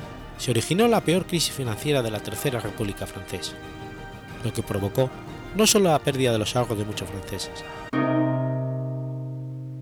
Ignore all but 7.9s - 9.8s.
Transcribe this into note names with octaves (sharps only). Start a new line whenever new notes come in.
C3 D#4 A#4